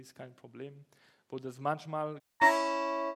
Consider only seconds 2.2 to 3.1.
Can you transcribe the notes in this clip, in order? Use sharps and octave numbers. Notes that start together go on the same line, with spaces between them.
C#4 E4 A#5